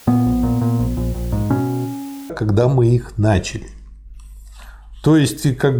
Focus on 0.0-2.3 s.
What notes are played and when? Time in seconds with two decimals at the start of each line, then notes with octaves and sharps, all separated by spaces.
0.07 A#2 B3
0.26 A#1
0.43 A#2
0.61 A#2
0.79 A#1
0.97 A#1
1.15 A#1
1.32 G#2
1.50 B2 C#4